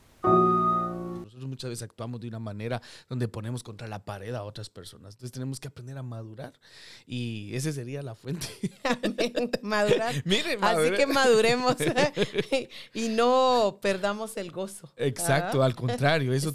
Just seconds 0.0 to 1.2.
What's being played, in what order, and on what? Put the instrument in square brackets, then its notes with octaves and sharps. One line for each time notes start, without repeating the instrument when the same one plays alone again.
[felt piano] A#1 F#4 [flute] D#6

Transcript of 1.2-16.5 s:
nosotros muchas veces actuamos de una manera donde ponemos contra la pared a otras personas? Entonces tenemos que aprender a madurar y esa sería la fuente. madurar. Miren, Así que maduremos y no perdamos el gozo. Exacto, al contrario, eso